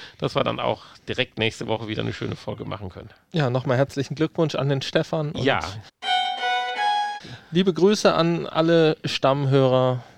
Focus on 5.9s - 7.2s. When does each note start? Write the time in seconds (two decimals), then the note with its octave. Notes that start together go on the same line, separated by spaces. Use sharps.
6.02 F#5 G5
6.37 B4 F#5
6.76 G#5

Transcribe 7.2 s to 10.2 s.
Liebe Grüße an alle Stammhörer